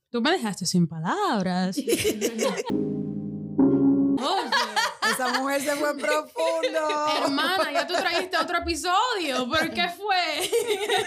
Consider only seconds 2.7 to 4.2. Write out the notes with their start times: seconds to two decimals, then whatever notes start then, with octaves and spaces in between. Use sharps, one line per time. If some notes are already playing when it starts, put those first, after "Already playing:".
Already playing: G2 D#3 G#3 C4
3.58 C#2 C#3 G3 C#4 F4